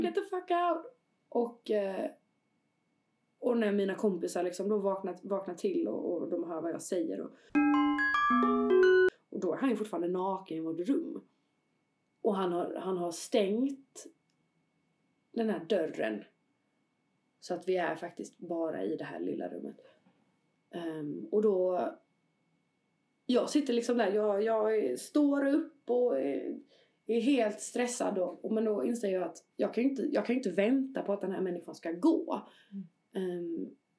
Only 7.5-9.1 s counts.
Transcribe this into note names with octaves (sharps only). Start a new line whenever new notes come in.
D4
C6
G#6
D6
B3
G#4
F#4
F#6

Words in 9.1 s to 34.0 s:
och då är han ju fortfarande naken i vårt rum. Och han har, han har stängt den här dörren. Så att vi är faktiskt bara i det här lilla rummet. Ehm, och då jag sitter liksom där, jag, jag står upp och är, är helt stressad och, men då inser jag att jag kan ju inte, jag kan inte vänta på att den här människan ska gå. Ehm,